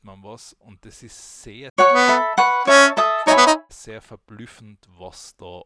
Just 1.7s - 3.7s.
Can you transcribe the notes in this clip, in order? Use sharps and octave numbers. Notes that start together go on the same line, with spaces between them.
C#5 F#5 C#6
B3
A4 E5 B5
B4 F#5 C#6
C#4 C#5 E5 A5
A4 E5 A5 D#6
D#4 C#5 E5 G#5 B5
B3
D#4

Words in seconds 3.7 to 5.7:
sehr verblüffend, was da